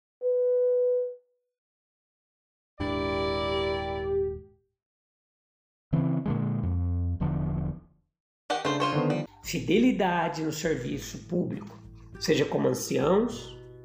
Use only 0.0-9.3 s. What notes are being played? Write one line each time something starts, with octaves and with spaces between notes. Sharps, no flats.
B4
D#1 G#2 D4 E4 G4 A#4 D5
C#3 E3 C4
A#2 D3 G#3
F2
E1 E2 D3 F3
D#3 G4 F#5
C#3 A3 D4 C5
F4 C5 C#5
D3 D#3 B3
F3 G3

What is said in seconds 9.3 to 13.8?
fidelidade no serviço público, seja como anciãos